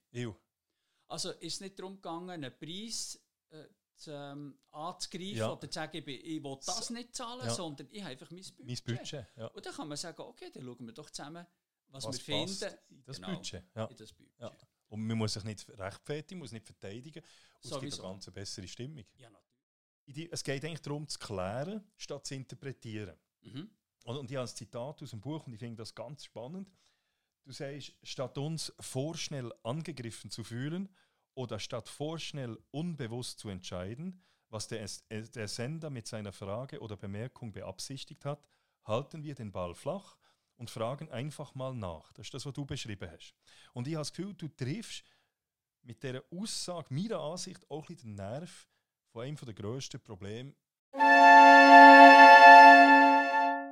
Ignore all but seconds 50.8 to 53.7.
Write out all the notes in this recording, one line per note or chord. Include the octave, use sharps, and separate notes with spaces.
C#4 F5 A5